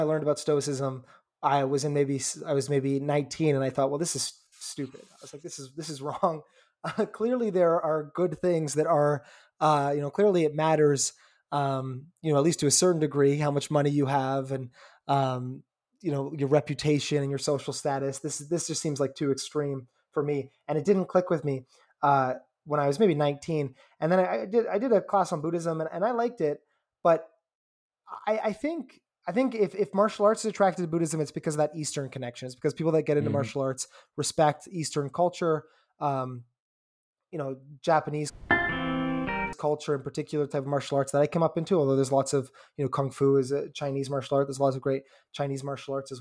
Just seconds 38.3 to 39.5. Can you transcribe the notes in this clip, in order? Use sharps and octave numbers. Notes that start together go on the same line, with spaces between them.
F4 A6
E3 C4
G3 A#4